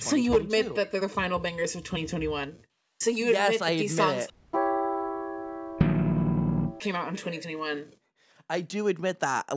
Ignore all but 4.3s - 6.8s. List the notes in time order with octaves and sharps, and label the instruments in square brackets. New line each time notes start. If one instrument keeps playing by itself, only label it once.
[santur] E4 G4 C#5
[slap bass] A#1 D#3 F#3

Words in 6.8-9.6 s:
came out in 2021. I do admit that.